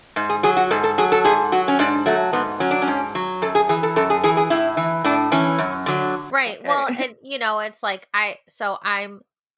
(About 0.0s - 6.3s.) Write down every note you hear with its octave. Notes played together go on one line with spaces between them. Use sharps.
G#2
G#4
F#3 G#4
F#4
G#2 A4
A4
F#3 G#4
A4
G#2 G#4
F#3 F#4
C#4
G#2 D4
F#3 A3
G#2 B3
F#3 C#4
D4
C#4
G#2
F#3
F#2 A4
G#4
E3 G#4
A4
F#2 A4
G#4
E3 G#4
G#4
A2 E4
E3
A2 D4
E3 C#4
F#2
D3 F#3